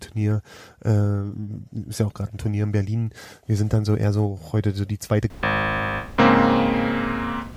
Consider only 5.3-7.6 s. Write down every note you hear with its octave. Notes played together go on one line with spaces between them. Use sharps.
G#1
G#2 C#3 A#3 C4